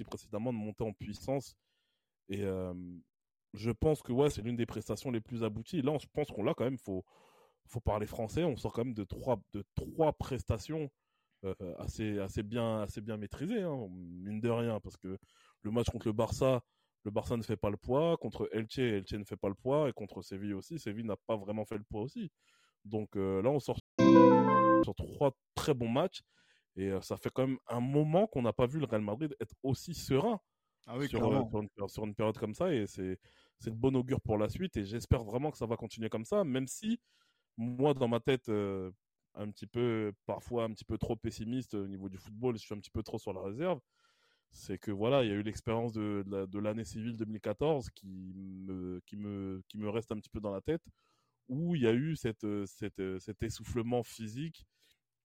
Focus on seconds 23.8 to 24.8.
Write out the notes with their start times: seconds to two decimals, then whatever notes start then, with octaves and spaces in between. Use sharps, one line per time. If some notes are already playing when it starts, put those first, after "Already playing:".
23.99 B2 G3 C4 E4 C5
24.15 B4
24.31 A4
24.48 C5